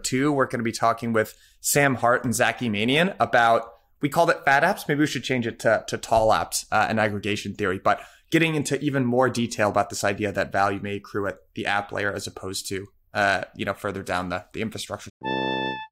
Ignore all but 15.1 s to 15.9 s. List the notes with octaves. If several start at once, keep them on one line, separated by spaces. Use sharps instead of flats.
C2 A5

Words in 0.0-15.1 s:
two, we're going to be talking with Sam Hart and Zaki Manian about, we called it fat apps. Maybe we should change it to, to tall apps uh, and aggregation theory, but getting into even more detail about this idea that value may accrue at the app layer as opposed to uh, you know, further down the, the infrastructure